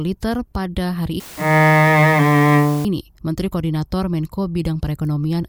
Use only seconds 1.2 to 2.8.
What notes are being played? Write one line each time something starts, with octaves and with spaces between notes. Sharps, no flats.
D#3
D3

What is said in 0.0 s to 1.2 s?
liter pada hari